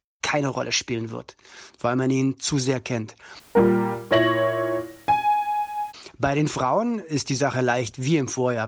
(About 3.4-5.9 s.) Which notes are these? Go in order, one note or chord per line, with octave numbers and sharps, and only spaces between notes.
A#2 G3 A#3 A#4
A#2 E4 C#5 A#6 F#7
G#5